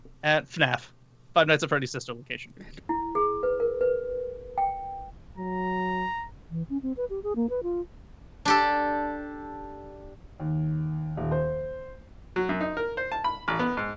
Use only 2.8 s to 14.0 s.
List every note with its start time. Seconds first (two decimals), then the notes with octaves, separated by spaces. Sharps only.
2.89 E4
3.15 G#4
3.43 B4
3.60 A#4
3.81 B4
4.58 G5
5.37 F#3 A#5
6.51 E3
6.70 C#4
6.83 C4
6.97 B4
7.10 G4
7.23 G#4
7.36 A#3
7.50 B4
7.63 F4
8.45 D4 G4 A4
10.40 D#2
11.17 D#1
11.31 C5
12.36 F#3
12.49 F#2
12.61 D#4
12.77 A#4
12.97 C5
13.12 A5
13.24 B5
13.48 A1
13.59 B3
13.77 G#2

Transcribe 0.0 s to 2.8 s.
at FNAF, Five Nights at Freddy's sister location.